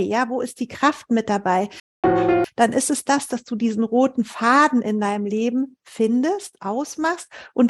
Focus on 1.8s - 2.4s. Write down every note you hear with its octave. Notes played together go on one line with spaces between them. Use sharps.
A2 F3 F#4
F4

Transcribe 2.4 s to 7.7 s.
Dann ist es das, dass du diesen roten Faden in deinem Leben findest, ausmachst und